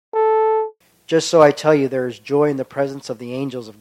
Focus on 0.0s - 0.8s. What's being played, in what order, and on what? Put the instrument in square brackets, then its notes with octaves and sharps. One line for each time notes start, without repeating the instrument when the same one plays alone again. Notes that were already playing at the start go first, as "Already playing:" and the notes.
[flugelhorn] A4